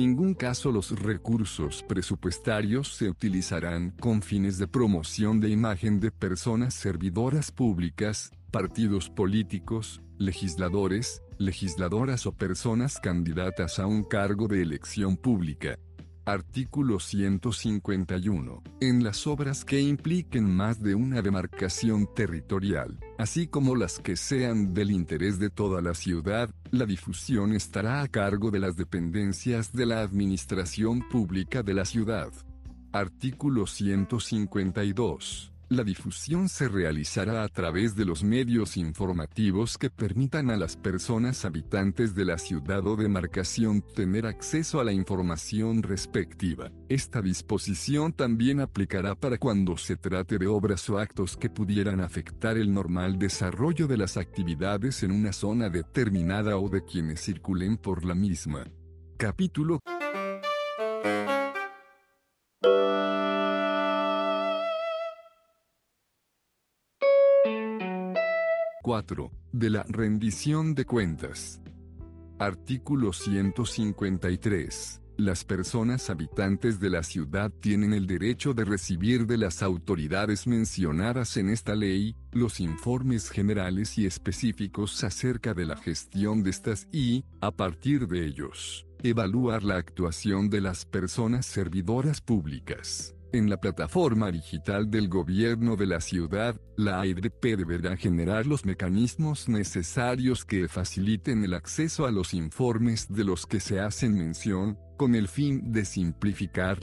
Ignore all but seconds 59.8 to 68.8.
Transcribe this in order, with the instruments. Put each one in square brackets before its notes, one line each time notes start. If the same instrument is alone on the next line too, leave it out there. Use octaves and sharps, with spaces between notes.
[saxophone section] F4
D4
G3
D5
A3
G#2
C#4
G4
[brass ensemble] G3 D4 [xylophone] G4 B4 [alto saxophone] E5
[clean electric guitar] C#5
A3
F#3
E5